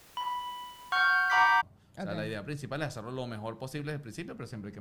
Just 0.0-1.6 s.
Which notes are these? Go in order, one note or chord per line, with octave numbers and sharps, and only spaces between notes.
B5
F#5 C#6 F6 G6
F#5 A#5 B5 D6 G6 B6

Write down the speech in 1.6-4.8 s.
O sea, Ok. la idea principal es hacerlo lo mejor posible desde el principio, pero siempre hay que